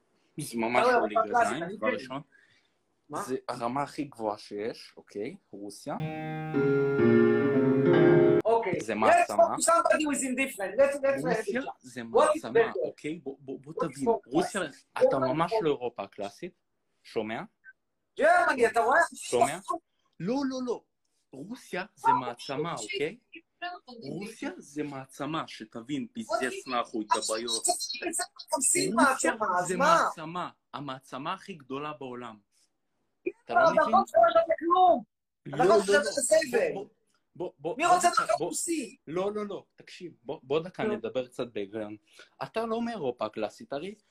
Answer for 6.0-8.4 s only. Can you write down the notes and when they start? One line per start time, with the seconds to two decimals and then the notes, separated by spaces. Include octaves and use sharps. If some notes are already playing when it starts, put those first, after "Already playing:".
Already playing: D#3
6.54 C#3
6.98 A#2
7.42 C#3
7.53 C3
7.65 C#3
7.85 F3
7.93 D#3
8.01 C#3
8.08 D#3